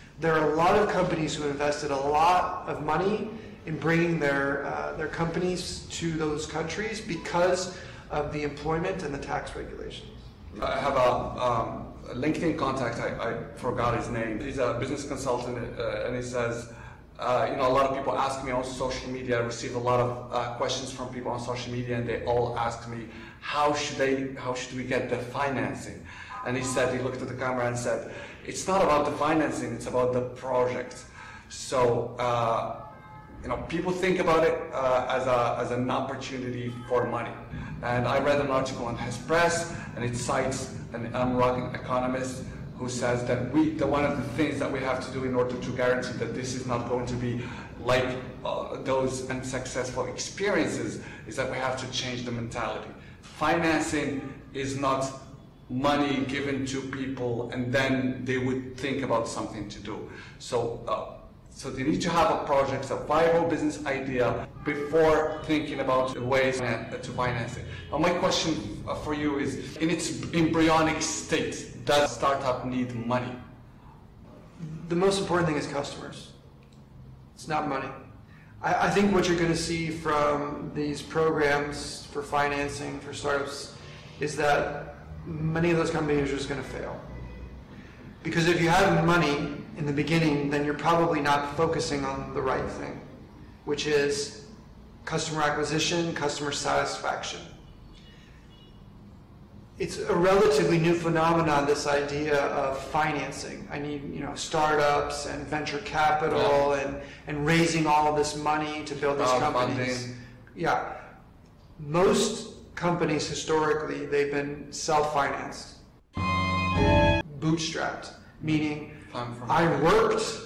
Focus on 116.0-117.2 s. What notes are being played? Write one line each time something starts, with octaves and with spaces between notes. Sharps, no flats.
F#2 E3 C6 D#6
G1 E2 C4 D4 E4 G#4 G#5